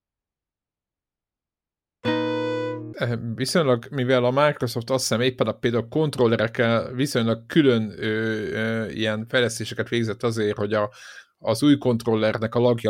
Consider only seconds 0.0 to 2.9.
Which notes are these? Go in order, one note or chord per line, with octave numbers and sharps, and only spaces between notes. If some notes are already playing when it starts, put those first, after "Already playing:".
A#2 D#4 B4